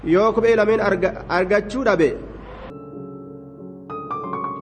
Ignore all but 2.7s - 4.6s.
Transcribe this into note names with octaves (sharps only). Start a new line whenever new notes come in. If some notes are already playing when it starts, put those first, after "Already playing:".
Already playing: D2 C#3 F#3 E6
C#3 F#3
D2
C#3 F#3
D2 D#6
D6
C#3 F#3 C6
C#6
C#6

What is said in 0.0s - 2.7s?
argachuu dhabe